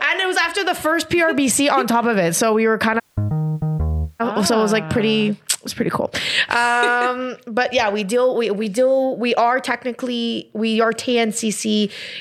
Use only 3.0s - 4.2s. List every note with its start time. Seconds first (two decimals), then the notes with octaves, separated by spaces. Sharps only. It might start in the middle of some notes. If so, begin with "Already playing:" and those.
3.17 G#2
3.31 D#3
3.62 D#3
3.80 D#2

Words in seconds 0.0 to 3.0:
And it was after the first PRBC on top of it, so we were kind